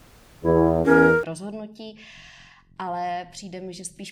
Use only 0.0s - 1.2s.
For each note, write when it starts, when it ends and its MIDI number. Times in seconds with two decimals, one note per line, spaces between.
0.44 0.81 40
0.44 0.73 64
0.86 1.12 40
0.86 1.07 61
0.86 1.18 70